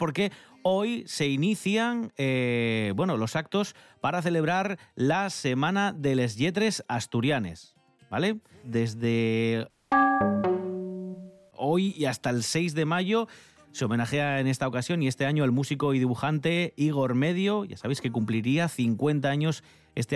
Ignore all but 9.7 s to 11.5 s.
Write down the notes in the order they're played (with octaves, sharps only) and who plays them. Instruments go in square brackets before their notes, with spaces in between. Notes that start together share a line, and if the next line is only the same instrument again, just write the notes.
[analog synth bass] C#4 [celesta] G5 D6 G#6
[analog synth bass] G#2 [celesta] D5
[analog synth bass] F#3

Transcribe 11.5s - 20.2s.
hoy y hasta el 6 de mayo se homenajea en esta ocasión y este año al músico y dibujante Igor Medio, ya sabéis que cumpliría 50 años este